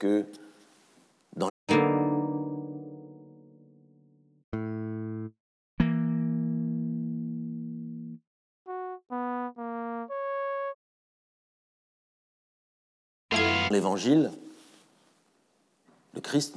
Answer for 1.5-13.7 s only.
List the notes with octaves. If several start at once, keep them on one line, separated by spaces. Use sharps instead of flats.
D3 F#3 A#3 B3 D#4
A2
E3 A#3
F#4
B3
A#3
C#5
F#2 A3 B3 E4 F4 F5 G#6